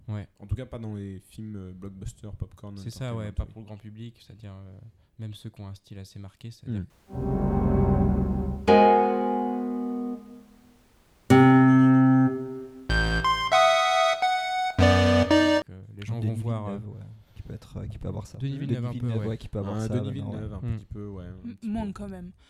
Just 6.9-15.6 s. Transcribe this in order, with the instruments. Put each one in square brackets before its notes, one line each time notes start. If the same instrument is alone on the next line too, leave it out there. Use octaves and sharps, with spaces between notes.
[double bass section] F#1 C#2 C3 F#3 G3
[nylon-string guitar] G#3 B3 F#4 A#4 C5 G#5
C3
[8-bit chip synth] A1 G6
C6
E5 F#5 D#6
F#5
F#2 B3 D5
D#4 D5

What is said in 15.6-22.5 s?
que les gens Denis vont voir. Euh, ouais, qui peut être, euh, qui peut avoir ça. Denis Villeneuve, un peu, ouais. qui peut avoir Un ça. Denis maintenant, Villeneuve, ouais. un petit peu, ouais. un M- petit Moins peu. quand même.